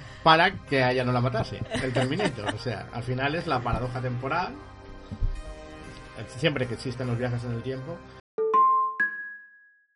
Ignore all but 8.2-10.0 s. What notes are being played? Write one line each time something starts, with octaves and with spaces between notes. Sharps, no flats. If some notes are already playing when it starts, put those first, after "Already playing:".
A4
C6
G#6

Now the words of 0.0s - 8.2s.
para que a ella no la matase el Terminator. O sea al final es la paradoja temporal. Siempre que existen los viajes en el tiempo.